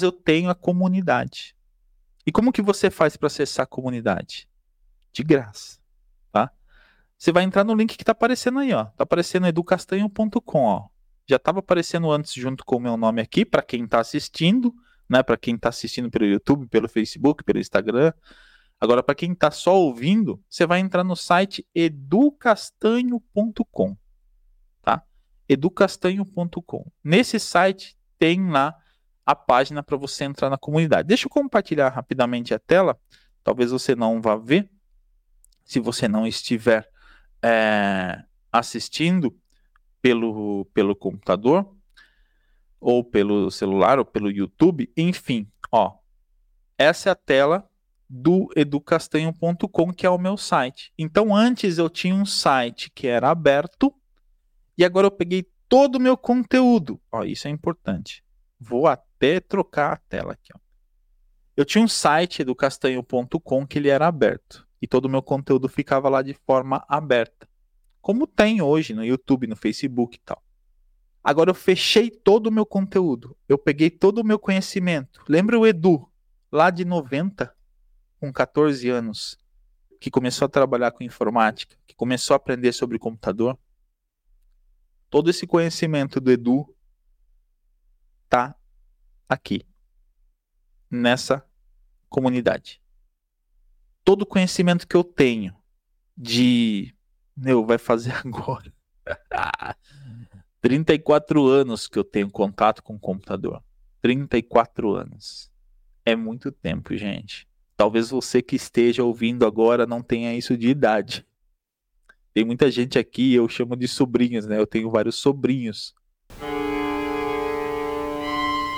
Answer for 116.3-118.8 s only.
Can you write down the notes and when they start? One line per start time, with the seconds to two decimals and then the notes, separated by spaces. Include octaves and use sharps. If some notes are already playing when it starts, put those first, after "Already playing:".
116.41 D3 G#4
118.21 B5 C6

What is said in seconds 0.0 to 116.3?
eu tenho a comunidade. E como que você faz para acessar a comunidade? De graça? Você vai entrar no link que está aparecendo aí, ó. Tá aparecendo educastanho.com, ó. Já estava aparecendo antes junto com o meu nome aqui para quem está assistindo, né? Para quem está assistindo pelo YouTube, pelo Facebook, pelo Instagram. Agora, para quem está só ouvindo, você vai entrar no site educastanho.com, tá? educastanho.com. Nesse site tem lá a página para você entrar na comunidade. Deixa eu compartilhar rapidamente a tela. Talvez você não vá ver, se você não estiver é, assistindo pelo, pelo computador ou pelo celular ou pelo YouTube, enfim, ó, essa é a tela do educastanho.com, que é o meu site. Então, antes eu tinha um site que era aberto e agora eu peguei todo o meu conteúdo. Ó, isso é importante. Vou até trocar a tela aqui. Ó. Eu tinha um site educastanho.com que ele era aberto e todo o meu conteúdo ficava lá de forma aberta, como tem hoje no YouTube, no Facebook e tal. Agora eu fechei todo o meu conteúdo. Eu peguei todo o meu conhecimento. Lembra o Edu, lá de 90? com 14 anos, que começou a trabalhar com informática, que começou a aprender sobre computador, todo esse conhecimento do Edu tá aqui, nessa comunidade. Todo o conhecimento que eu tenho de. Meu, vai fazer agora. 34 anos que eu tenho contato com o computador. 34 anos. É muito tempo, gente. Talvez você que esteja ouvindo agora não tenha isso de idade. Tem muita gente aqui, eu chamo de sobrinhos, né? Eu tenho vários sobrinhos.